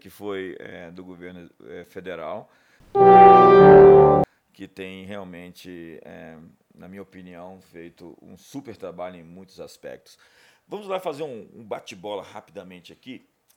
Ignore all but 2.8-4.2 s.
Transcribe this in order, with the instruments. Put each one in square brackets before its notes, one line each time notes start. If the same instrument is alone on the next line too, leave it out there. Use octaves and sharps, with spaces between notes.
[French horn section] E2 B2 F#3 G4
D2 D3 F#3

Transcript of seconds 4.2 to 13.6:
que tem realmente, é, na minha opinião, feito um super trabalho em muitos aspectos. Vamos lá fazer um, um bate-bola rapidamente aqui.